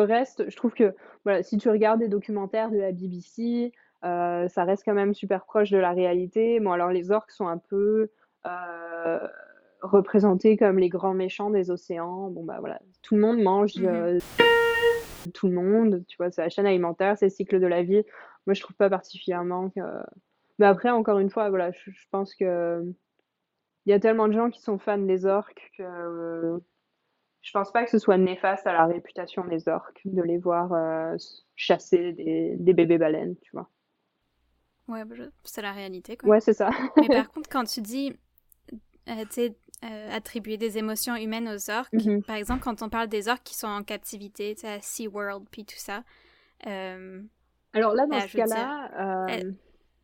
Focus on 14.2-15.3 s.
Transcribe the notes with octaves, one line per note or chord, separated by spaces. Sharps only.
A#4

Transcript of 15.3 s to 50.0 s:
tout le monde, tu vois, c'est la chaîne alimentaire, c'est le cycle de la vie. Moi, je trouve pas particulièrement que. Mais après, encore une fois, voilà, je, pense que. Il y a tellement de gens qui sont fans des orques que. Euh, je pense pas que ce soit néfaste à la réputation des orques de les voir chasser des, des, bébés baleines, tu vois. Ouais, bah, c'est la réalité. Quoi. Ouais, c'est ça. Mais par contre, quand tu dis euh, euh, attribuer des émotions humaines aux orques. Mhm. Par exemple, quand on parle des orques qui sont en captivité, à SeaWorld, puis tout ça. Euh, Alors là, dans ce cas-là,